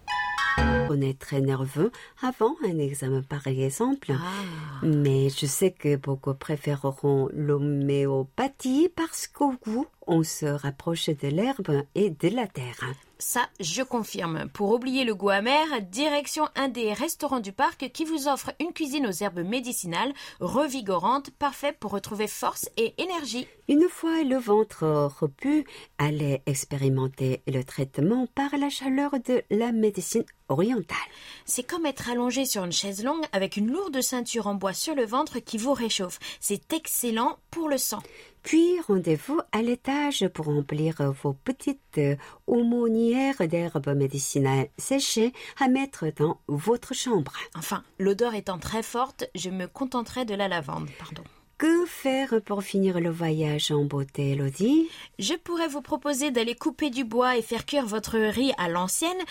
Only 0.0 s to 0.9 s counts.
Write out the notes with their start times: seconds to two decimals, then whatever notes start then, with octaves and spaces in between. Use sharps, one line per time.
0.08 G#5 B5 A6
0.38 C#6 E6 G6 G#6 A#6
0.58 D2 C#3 A#3 B4 G#5 G6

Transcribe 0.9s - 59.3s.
on est très nerveux avant un examen par exemple. Ah. Mais je sais que beaucoup préféreront l'homéopathie parce qu'au goût, on se rapproche de l'herbe et de la terre. Ça, je confirme. Pour oublier le goût amer, direction un des restaurants du parc qui vous offre une cuisine aux herbes médicinales, revigorante, parfait pour retrouver force et énergie. Une fois le ventre repu, allez expérimenter le traitement par la chaleur de la médecine orientale. C'est comme être allongé sur une chaise longue avec une lourde ceinture en bois sur le ventre qui vous réchauffe. C'est excellent pour le sang. Puis rendez-vous à l'étage pour remplir vos petites aumônières d'herbes médicinales séchées à mettre dans votre chambre. Enfin, l'odeur étant très forte, je me contenterai de la lavande, pardon. Que faire pour finir le voyage en beauté, Elodie? Je pourrais vous proposer d'aller couper du bois et faire cuire votre riz à l'ancienne,